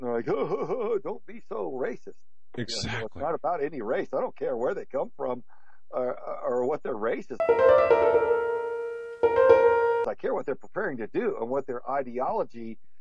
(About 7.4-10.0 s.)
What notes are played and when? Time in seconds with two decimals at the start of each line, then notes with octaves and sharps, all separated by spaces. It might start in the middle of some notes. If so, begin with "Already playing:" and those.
Already playing: E5
7.49 A#4
7.59 C5
7.69 D5
7.78 E5
7.90 A#4
8.02 A4
8.14 A#4
9.23 A#4
9.36 C5
9.49 A#4